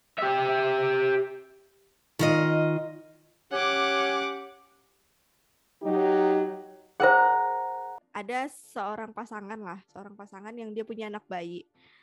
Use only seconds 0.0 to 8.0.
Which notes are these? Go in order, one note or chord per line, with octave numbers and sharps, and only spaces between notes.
G4 E5
D#3 F4 D#5
C#4 G4 F#5 D6
F#3 D#4 G4
G#4 A#4 C5 F#5 A#5